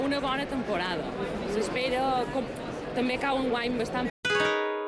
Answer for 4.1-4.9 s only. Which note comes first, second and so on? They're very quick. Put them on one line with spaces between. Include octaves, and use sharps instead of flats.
B4 G#4 C#5 D#4 A#4